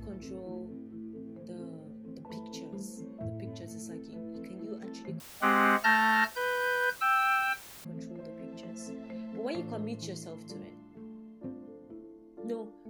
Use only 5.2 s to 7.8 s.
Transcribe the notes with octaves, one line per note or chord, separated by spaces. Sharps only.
G#3 C4 G4 F#5
A3 A5 F6 G6 A#6
B4 G6
G5 E6